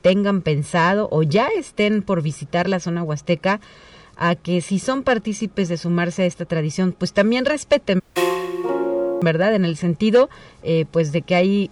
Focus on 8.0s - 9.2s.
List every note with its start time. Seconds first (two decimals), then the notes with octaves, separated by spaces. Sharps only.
8.16 F3 F#4
8.64 A#3 C#4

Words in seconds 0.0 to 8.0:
tengan pensado o ya estén por visitar la zona huasteca a que si son partícipes de sumarse a esta tradición, pues también respeten,